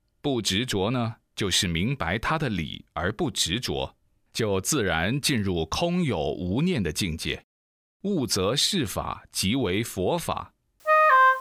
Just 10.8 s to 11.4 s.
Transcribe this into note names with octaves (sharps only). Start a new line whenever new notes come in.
D#5
C5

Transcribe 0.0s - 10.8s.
不执着呢，就是明白他的理而不执着，就自然进入空有无念的境界。悟则是法，即为佛法。